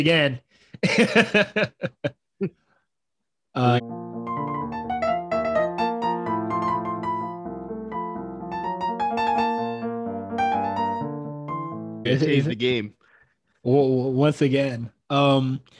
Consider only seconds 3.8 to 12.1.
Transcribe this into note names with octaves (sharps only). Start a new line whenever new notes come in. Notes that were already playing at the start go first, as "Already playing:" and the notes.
Already playing: A#2
F3
A#2
C6
D3 B5
C6
B5
D#2
A5
D#2
F#5
E5
F3 F5
D#2 E5
E5
F3 D#5
A#3 A5
F3 A#5
A2 B5
F3 C6
C6
B5
A2
C6
F3
B5
F3
C2
A3
F3 B5
C2
F3
A5
F#3 A#5
A#5
A#3
G#5
A#3
A5
G#5
A#3 A5
A#2
A#3
G2
A#3
G5
G2 G#5
A5
A#3 A#5
D3
D3
E3 C6
A2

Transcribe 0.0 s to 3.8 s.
again. uh